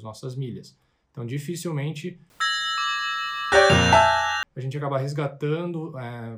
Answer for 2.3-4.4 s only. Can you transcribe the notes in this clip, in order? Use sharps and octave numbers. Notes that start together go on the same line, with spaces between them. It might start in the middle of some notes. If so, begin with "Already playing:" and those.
E6 G#6 A#6
D6
G4 C#5 D5 F#6 G6 A#6
F2 A#2 F7
E5 G#5 A5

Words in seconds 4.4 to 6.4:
a gente acaba resgatando é,